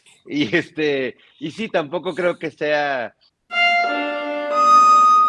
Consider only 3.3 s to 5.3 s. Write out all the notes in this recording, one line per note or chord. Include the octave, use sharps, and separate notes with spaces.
F5
D4
D#6